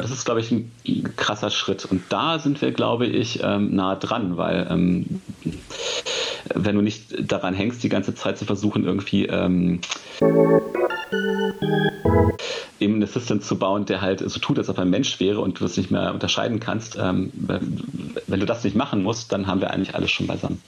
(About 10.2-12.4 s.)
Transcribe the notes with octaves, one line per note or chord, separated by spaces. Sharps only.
E3 A3 C#4 G4 A4 C#5
F4 F#4 B4 C#5 D#5
A5 F6
G3 A4 F#6
D#3 G3 G#4 G5 G#6
F2 G#2 A#3 E4 G#4 B4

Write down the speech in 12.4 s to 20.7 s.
eben einen Assistant zu bauen, der halt so tut, als ob er ein Mensch wäre und du das nicht mehr unterscheiden kannst. Ähm, wenn du das nicht machen musst, dann haben wir eigentlich alles schon beisammen.